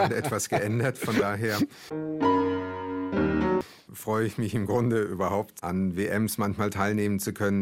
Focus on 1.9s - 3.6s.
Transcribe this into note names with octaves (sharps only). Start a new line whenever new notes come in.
D#3
F#2 A#4 B5
D#2 G3
F#3